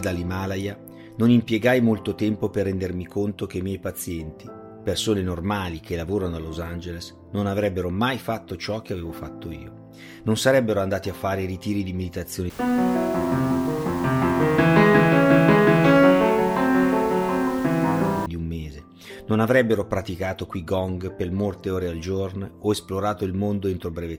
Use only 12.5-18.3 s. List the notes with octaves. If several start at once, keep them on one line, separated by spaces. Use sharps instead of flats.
B3
F#3
E4
F2
C3
F2
D#3
F2
C3
F2
D#3
E3
G#3
E3
C#4
E3
G#3
E3
C#4
F#3
A3
F#3
C4
F#3
A3
F#3
C4
C4
E3
G#2
G3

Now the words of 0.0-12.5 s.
dall'Himalaya non impiegai molto tempo per rendermi conto che i miei pazienti, persone normali che lavorano a Los Angeles, non avrebbero mai fatto ciò che avevo fatto io. Non sarebbero andati a fare i ritiri di meditazione